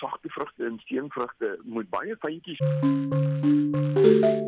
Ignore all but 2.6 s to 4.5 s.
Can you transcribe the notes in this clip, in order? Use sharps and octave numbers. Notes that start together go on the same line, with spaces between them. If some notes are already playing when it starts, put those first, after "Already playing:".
Already playing: D3
C#4
D3
D4
D3
G4
A3 F#4 A4
E5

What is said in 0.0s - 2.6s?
sagte vrugte en steenvrugte moet baie fyntjies